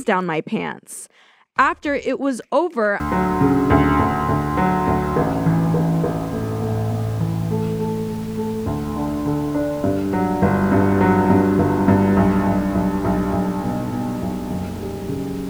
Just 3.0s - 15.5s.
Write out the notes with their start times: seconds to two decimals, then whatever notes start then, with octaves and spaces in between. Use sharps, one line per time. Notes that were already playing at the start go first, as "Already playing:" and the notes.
Already playing: D2
3.12 F#3
3.41 C#3
3.70 D2
3.99 D2
4.29 D2
4.57 F#3
4.87 D2
5.16 A1
5.46 E3
5.74 A1
6.04 A1
6.33 A2
6.62 A2
6.91 A2
7.20 E3
7.50 A3
7.80 A3
8.09 A3
8.37 A3
8.66 D2
8.96 D3
9.26 D3
9.55 D4
9.84 G2
10.13 F#3
10.42 G1
10.72 G2
11.01 F#3
11.30 G2
11.59 G1
11.88 G2
12.17 B1
12.46 B1
12.75 B1
13.05 B1
13.33 B1
13.64 B2
13.92 B2
14.22 B1
14.51 F#1
14.80 G3
15.09 C#3